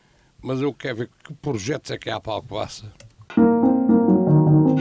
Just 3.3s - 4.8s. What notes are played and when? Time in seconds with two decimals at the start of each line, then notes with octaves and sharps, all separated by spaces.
3.37 A#3
3.63 C4
3.89 A#3
4.08 F#3
4.27 D#3
4.47 D#3
4.65 C4